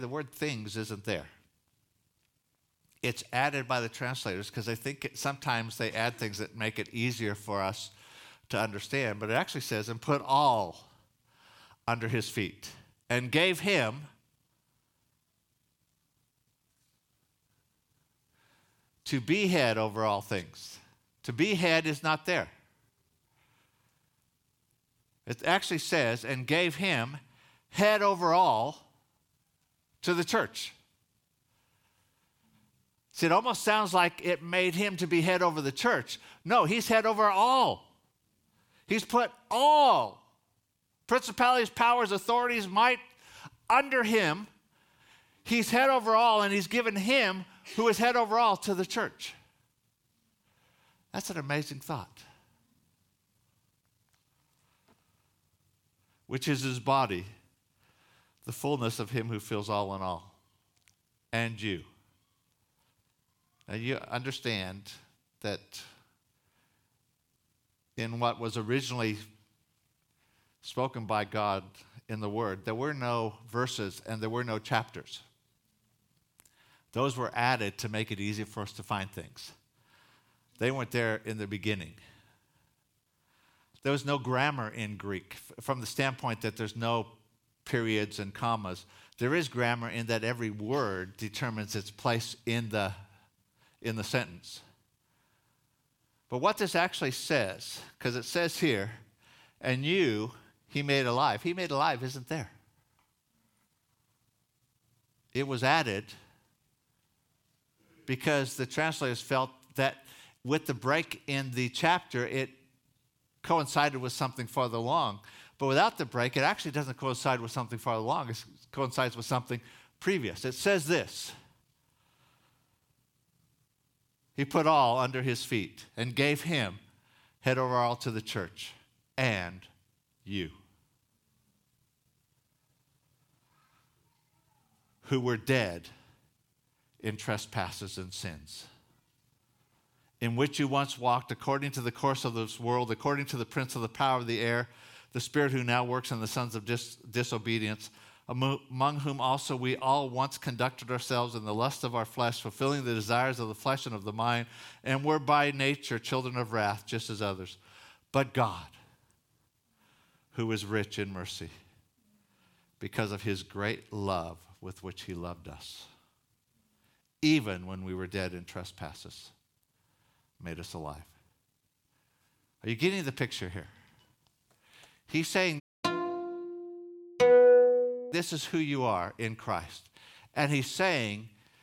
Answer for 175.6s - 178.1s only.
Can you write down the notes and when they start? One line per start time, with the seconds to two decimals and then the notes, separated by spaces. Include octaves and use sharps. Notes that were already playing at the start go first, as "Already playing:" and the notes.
175.84 F4
177.20 B3